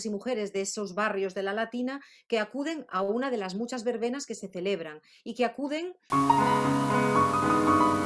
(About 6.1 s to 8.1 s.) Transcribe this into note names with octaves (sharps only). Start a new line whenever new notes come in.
C#3 C#6
A#5
G#3 B3
B5
C#3
G#3 B3
G2 C#6
D#6
D#3 G#3 B3
D#6
G2 C#6
B5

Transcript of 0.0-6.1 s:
y mujeres de esos barrios de la Latina que acuden a una de las muchas verbenas que se celebran y que acuden